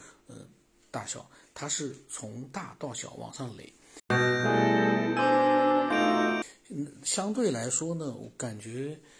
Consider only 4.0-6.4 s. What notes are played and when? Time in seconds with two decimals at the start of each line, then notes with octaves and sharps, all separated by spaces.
4.10 B2 G6 A#6 D7
4.43 G3 A3 E4 G#4 A4
5.17 D4 C5 G#5 D6 E6
5.90 A3 D#4 F4 F#4 G6 D7 F7